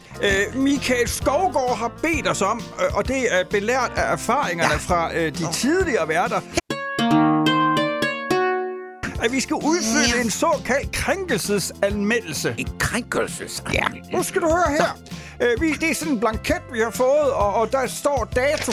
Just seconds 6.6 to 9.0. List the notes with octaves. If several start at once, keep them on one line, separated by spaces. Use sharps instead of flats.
C#5
A#3
D#3
C5
D5
C#5
F#4